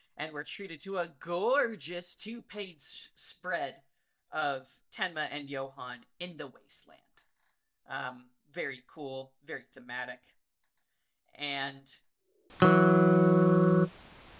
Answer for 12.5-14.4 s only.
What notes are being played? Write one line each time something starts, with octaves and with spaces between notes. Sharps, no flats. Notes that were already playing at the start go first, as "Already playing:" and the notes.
E3 F#3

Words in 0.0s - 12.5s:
And we're treated to a gorgeous two-page spread of Tenma and Johan in the wasteland. Um, very cool, very thematic. And